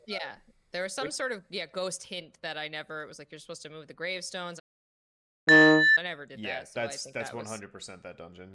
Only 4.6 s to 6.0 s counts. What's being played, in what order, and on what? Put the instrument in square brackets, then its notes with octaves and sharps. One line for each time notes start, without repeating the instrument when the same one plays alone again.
[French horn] D#3 [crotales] A6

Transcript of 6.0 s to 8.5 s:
I never did yeah, that. So I that's think that's that was- one hundred percent that dungeon.